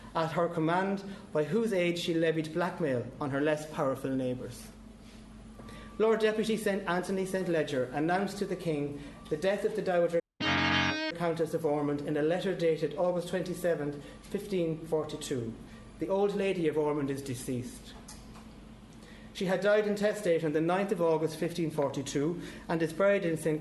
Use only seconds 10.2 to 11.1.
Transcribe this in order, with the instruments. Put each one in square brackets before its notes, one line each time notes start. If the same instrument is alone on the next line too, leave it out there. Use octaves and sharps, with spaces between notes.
[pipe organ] F#2 C#3 F#3 A#3 C#4 [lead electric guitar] D#4
[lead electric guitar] D#4
D#4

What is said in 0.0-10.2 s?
at her command, by whose aid she levied blackmail on her less powerful neighbours. Lord Deputy St Anthony St Leger announced to the King the death of the Dowager